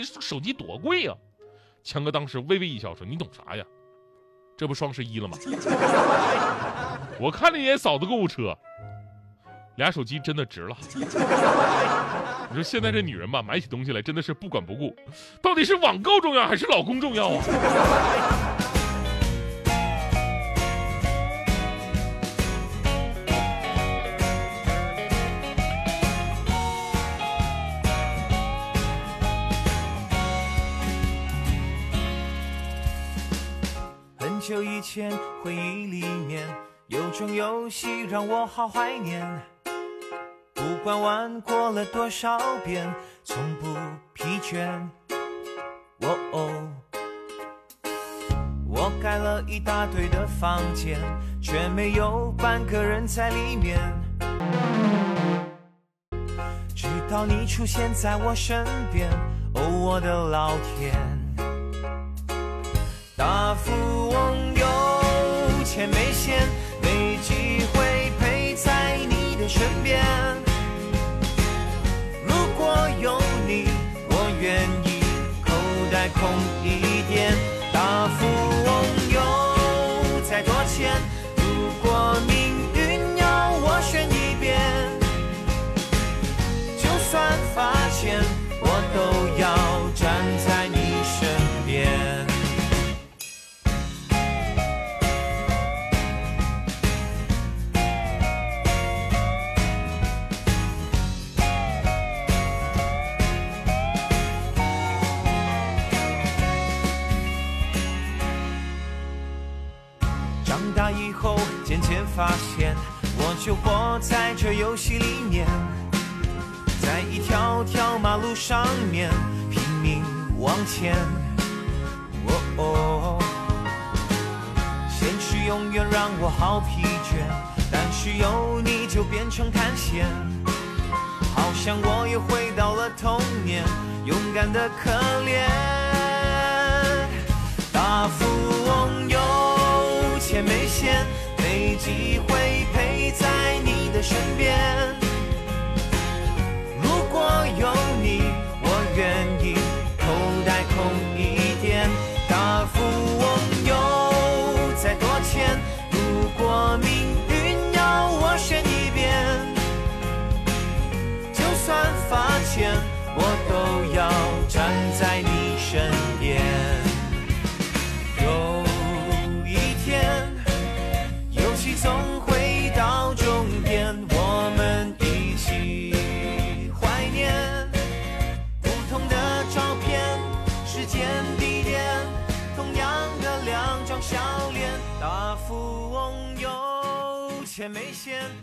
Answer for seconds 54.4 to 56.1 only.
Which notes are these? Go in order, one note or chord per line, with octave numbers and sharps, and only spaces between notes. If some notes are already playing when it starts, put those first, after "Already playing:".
Already playing: D#3 F3
B3
A#3
A3
G#3
F3 G3
D#3 F3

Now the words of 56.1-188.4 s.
直到你出现在我身边，哦，我的老天，大富翁有。钱没闲，没 home 以后，渐渐发现，我就活在这游戏里面，在一条条马路上面拼命往前。哦哦，现实永远让我好疲倦，但是有你就变成探险。好像我又回到了童年，勇敢的可怜。大富翁钱没闲，没机会陪在你的身边。如果有你，我愿意富翁有钱没闲，